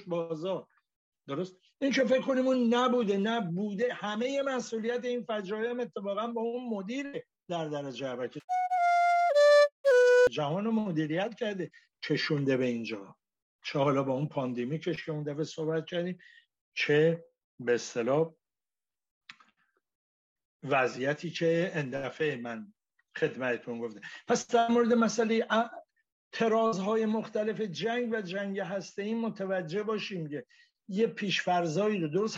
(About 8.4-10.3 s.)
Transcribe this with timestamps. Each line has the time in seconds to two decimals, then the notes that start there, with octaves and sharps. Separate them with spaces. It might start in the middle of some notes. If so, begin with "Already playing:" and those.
8.49 F#5
8.70 F#5
8.78 F5
9.30 C#5
9.34 D5
9.85 C#5
9.91 B4